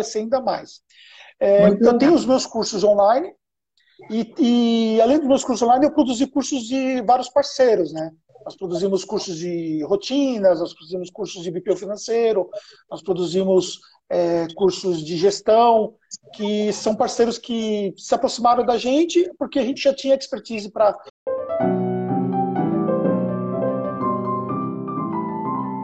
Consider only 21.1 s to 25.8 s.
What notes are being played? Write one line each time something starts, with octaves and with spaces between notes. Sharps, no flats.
C5
D5
E5
B2 F#3 F#5
C3 F#3 G5
G5
A2 E3 G3 F#5
D5
C5
B2 F#3 C5
D5
C3 G3 E5
C5
D5
D5
B2 G3 C6
C6
C3 E3 G3 D6
D6
A2 E3 G3 C6
B5
A5
C3 G3 C6
B5
A5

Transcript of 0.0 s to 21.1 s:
ser ainda mais. É, eu tenho os meus cursos online e, e, além dos meus cursos online eu produzi cursos de vários parceiros, né? Nós produzimos cursos de rotinas, nós produzimos cursos de BPO financeiro, nós produzimos é, cursos de gestão, que são parceiros que se aproximaram da gente, porque a gente já tinha expertise para